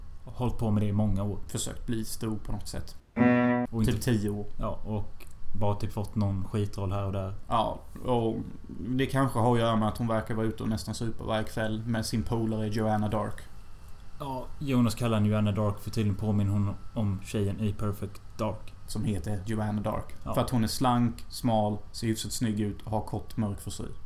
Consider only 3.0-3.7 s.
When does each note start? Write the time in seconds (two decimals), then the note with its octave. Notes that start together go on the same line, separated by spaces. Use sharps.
3.17 B2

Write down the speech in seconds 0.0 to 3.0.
Hållit på med det i många år. Försökt bli stor på något sätt.